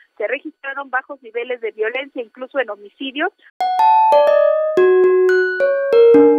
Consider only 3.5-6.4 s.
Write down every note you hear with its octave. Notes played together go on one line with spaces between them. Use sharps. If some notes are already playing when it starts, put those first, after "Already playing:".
F#5
A5
D5
D#5
F#4
F#4
F#6
C#5
A#4
D4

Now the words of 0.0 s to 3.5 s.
se registraron bajos niveles de violencia, incluso en homicidios.